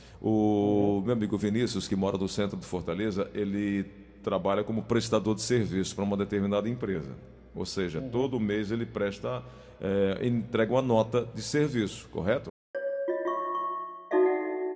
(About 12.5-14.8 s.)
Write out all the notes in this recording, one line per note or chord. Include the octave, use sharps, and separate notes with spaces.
C#5
F4 D#5
F4 E5 C#6
C#6
D#4 F#4 A4 D5 E5 F5
F#5